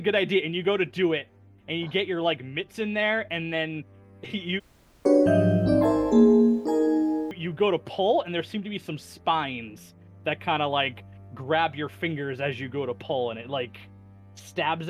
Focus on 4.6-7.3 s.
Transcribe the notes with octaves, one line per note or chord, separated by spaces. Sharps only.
D4 F#4 G4 B4 C#5
G#2 F3 F#3 D#5 E5 G6
G#1 C4 D#4 D5
A#4 C5 E5 G#5 A5 C6
A#3 G#4
D#4 A#4 G#5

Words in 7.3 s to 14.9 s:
you go to pull, and there seem to be some spines that kind of like grab your fingers as you go to pull, and it like stabs